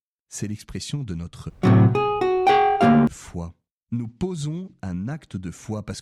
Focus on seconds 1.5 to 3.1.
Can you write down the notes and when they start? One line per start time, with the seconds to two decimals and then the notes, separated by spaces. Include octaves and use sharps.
1.63 A2 C3 F#3
1.95 G#4
2.21 F#4
2.47 G#4 F#5 G5
2.81 D2 E3 A#3 G4 F5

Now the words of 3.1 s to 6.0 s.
foi. Nous posons un acte de foi parce